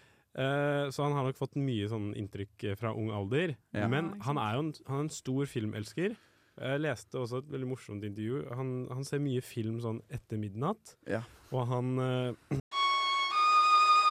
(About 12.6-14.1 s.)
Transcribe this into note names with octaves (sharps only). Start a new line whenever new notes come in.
C#6
D#6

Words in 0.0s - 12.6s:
Uh, så han har nok fått mye sånn inntrykk fra ung alder. Ja. Men han er jo en, han er en stor filmelsker. Jeg leste også et veldig morsomt intervju. Han, han ser mye film sånn etter midnatt. Ja. Og han, eh,